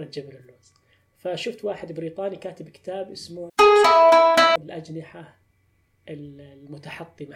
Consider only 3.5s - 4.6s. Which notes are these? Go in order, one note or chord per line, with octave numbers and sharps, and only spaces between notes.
G#4
E4
E4
E4